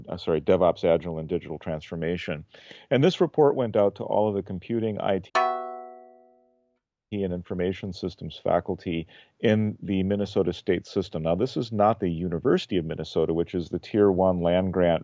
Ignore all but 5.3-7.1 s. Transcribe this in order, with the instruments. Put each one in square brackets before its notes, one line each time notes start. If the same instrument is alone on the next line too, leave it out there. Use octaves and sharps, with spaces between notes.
[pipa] B3 F#4 G4 E5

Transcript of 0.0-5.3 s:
uh, sorry, DevOps Agile and Digital Transformation. And this report went out to all of the computing, IT,